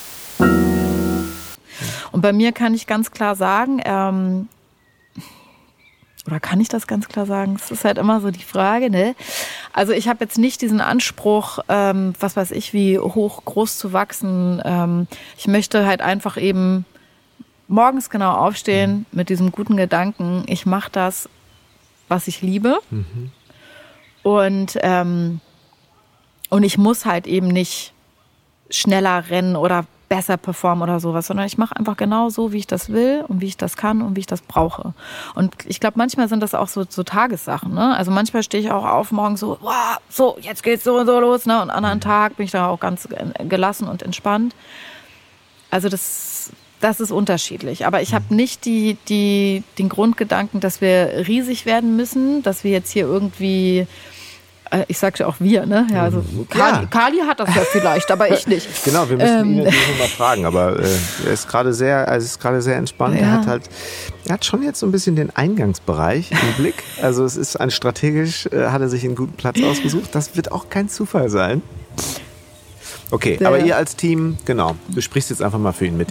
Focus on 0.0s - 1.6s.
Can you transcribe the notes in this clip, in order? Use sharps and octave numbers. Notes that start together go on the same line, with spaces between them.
E2 F#3 A#3 E6 F6 A#6